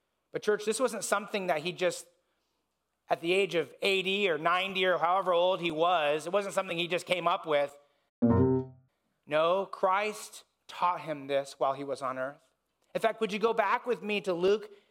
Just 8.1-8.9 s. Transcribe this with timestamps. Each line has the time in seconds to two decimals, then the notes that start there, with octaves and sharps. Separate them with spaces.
8.22 A#2
8.30 F#2
8.37 C3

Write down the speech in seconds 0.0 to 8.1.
But, church, this wasn't something that he just, at the age of 80 or 90 or however old he was, it wasn't something he just came up with.